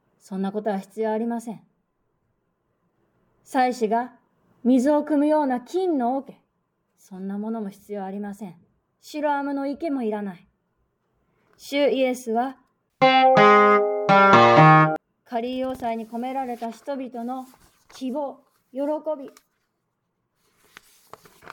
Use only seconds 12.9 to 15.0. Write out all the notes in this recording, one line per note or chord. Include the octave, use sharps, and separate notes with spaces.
C4
G#3
G3
A#2
D#3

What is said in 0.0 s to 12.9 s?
そんなことは必要ありません。祭司が水を汲むような金の桶。そんなものも必要ありません。白アムの池もいらない。主イエスは、